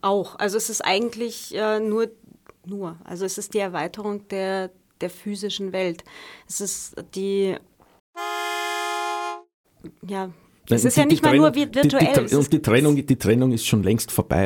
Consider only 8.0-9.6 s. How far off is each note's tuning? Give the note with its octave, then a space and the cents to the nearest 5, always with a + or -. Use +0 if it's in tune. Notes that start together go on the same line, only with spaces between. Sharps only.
F4 +0 G#4 +0